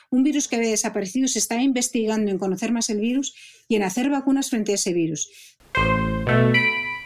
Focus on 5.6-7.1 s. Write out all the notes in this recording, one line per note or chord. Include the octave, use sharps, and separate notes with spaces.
A1 C5
B2 A3
B5 D7